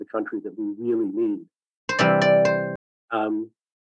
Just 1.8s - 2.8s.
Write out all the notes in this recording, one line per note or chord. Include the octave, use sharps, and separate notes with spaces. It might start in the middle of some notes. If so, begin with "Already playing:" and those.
C5
C3 E3 G3 D5
D5
C5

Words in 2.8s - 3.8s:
Um,